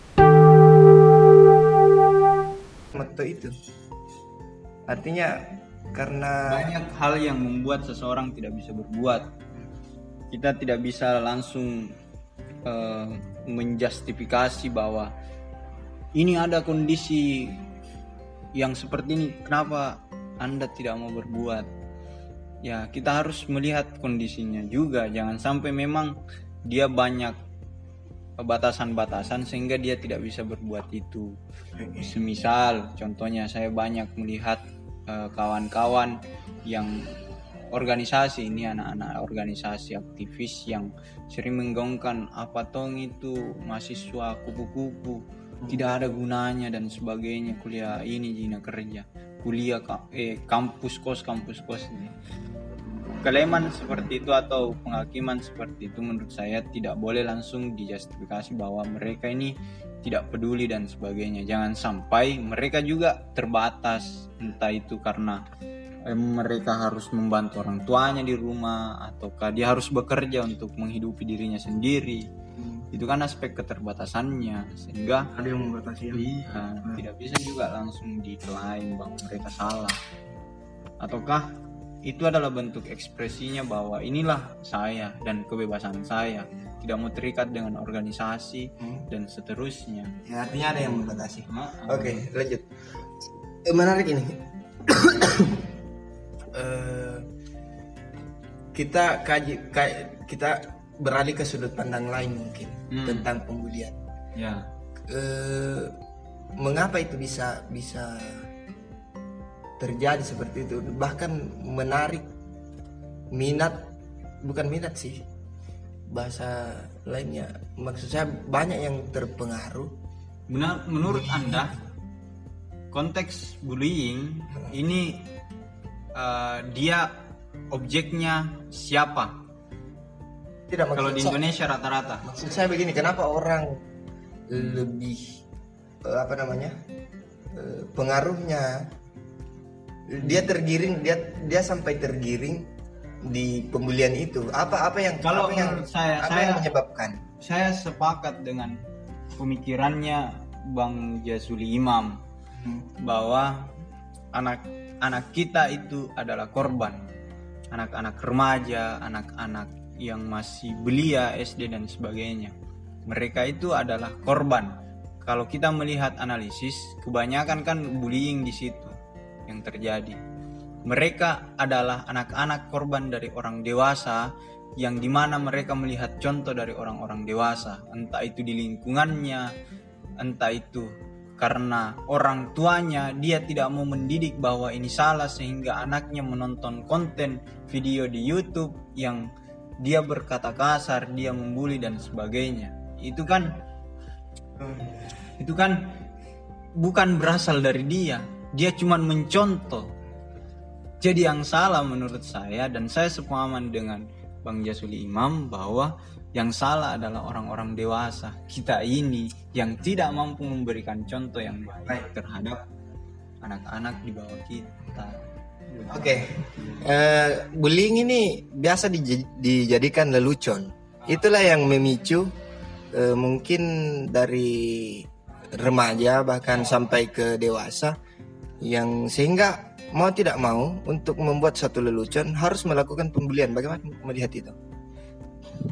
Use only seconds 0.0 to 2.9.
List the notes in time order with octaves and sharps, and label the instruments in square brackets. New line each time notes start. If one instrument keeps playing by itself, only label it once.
[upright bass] D#3 [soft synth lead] G4 [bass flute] A4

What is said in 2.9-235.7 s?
motto itu. Artinya karena banyak hal yang membuat seseorang tidak bisa berbuat. Kita tidak bisa langsung eh, menjustifikasi bahwa ini ada kondisi yang seperti ini kenapa anda tidak mau berbuat? Ya kita harus melihat kondisinya juga. Jangan sampai memang dia banyak batasan-batasan sehingga dia tidak bisa berbuat itu. Semisal contohnya saya banyak melihat eh, kawan-kawan yang organisasi ini anak-anak organisasi aktivis yang sering menggaungkan apa tong itu? Mahasiswa kupu-kupu. Tidak ada gunanya dan sebagainya. Kuliah ini jina kerja. Kuliah eh kampus kos kampus kos ini keleman seperti itu atau penghakiman seperti itu menurut saya tidak boleh langsung dijustifikasi bahwa mereka ini tidak peduli dan sebagainya jangan sampai mereka juga terbatas entah itu karena eh, mereka harus membantu orang tuanya di rumah ataukah dia harus bekerja untuk menghidupi dirinya sendiri itu kan aspek keterbatasannya sehingga ada yang membatasi ya. Iya, tidak bisa juga langsung diklaim bahwa mereka salah. Ataukah itu adalah bentuk ekspresinya bahwa inilah saya dan kebebasan saya, tidak mau terikat dengan organisasi Hmm. dan seterusnya. Ya, artinya ada yang membatasi Maaf. Oke, lanjut. Eh, menarik ini. Eh, kita kaji, ka- kita beralih ke sudut pandang lain mungkin Hmm. tentang pembulian. Ya, Eh, mengapa itu bisa bisa terjadi seperti itu? Bahkan menarik minat, bukan minat sih, bahasa lainnya. Maksud saya banyak yang terpengaruh. benar menurut Anda konteks bullying ini eh, dia objeknya siapa? Tidak Kalau di Indonesia rata-rata. Maksud saya begini, kenapa orang lebih eh, apa namanya eh, pengaruhnya dia tergiring dia dia sampai tergiring di pembulian itu apa apa yang Kalau apa yang saya, apa saya- yang menyebabkan Saya sepakat dengan pemikirannya Bang Jasuli Imam bahwa anak anak kita itu adalah korban. Anak-anak remaja, anak-anak yang masih belia SD dan sebagainya. Mereka itu adalah korban. Kalau kita melihat analisis, kebanyakan kan bullying di situ yang terjadi. Mereka adalah anak-anak korban dari orang dewasa yang di mana mereka melihat contoh dari orang-orang dewasa, entah itu di lingkungannya, entah itu karena orang tuanya dia tidak mau mendidik bahwa ini salah sehingga anaknya menonton konten video di YouTube yang dia berkata kasar, dia membuli dan sebagainya. Itu kan itu kan bukan berasal dari dia, dia cuman mencontoh. Jadi yang salah menurut saya dan saya sepemahaman dengan Bang Jasuli Imam bahwa yang salah adalah orang-orang dewasa kita ini yang tidak mampu memberikan contoh yang baik terhadap anak-anak di bawah kita. oke Eh, bullying ini biasa dij- dijadikan lelucon itulah yang memicu eh, mungkin dari remaja bahkan sampai ke dewasa yang sehingga mau tidak mau untuk membuat satu lelucon harus melakukan pembulian bagaimana melihat itu?